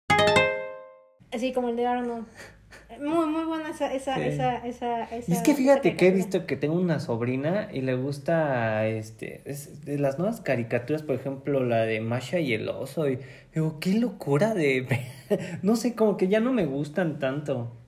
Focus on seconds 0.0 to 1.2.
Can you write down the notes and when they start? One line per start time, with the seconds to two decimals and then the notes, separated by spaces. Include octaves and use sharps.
0.10 G#4
0.19 D#5
0.27 A5
0.36 C5